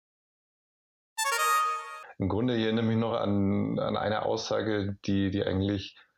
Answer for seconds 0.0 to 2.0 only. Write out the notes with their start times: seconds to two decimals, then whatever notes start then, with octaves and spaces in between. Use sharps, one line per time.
1.18 A5
1.25 C#5
1.32 A#4
1.38 D#5